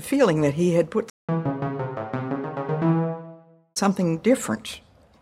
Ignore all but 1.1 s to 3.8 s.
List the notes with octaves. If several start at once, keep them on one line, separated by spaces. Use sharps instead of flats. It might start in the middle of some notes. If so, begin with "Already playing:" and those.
E3
C#3
C#3
C3
A2
C3
C#3
D#3
C#3
D#3
E3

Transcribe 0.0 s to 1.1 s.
the feeling that he had put